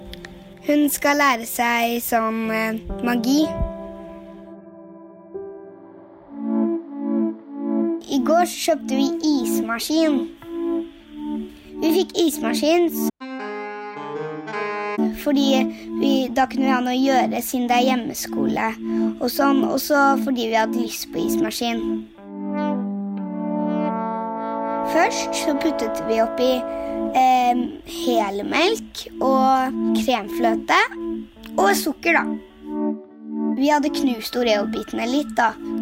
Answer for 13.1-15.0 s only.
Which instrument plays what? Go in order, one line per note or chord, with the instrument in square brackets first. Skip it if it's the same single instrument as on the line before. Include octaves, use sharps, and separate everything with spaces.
[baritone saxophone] C4
G#3
D3
D#3
A3
G#3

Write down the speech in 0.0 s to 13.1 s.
Hun skal lære seg sånn eh, magi. I går så kjøpte vi ismaskin. Vi fikk ismaskin